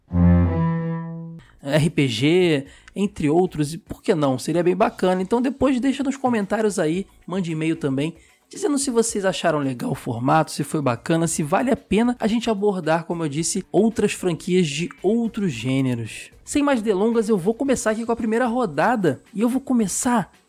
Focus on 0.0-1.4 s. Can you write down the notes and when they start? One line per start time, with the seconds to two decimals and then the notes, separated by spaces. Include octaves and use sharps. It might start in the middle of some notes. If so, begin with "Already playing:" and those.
0.12 F2
0.49 E3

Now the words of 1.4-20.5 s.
RPG, entre outros, e por que não? Seria bem bacana. Então depois deixa nos comentários aí, mande e-mail também dizendo se vocês acharam legal o formato, se foi bacana, se vale a pena a gente abordar, como eu disse, outras franquias de outros gêneros. Sem mais delongas, eu vou começar aqui com a primeira rodada e eu vou começar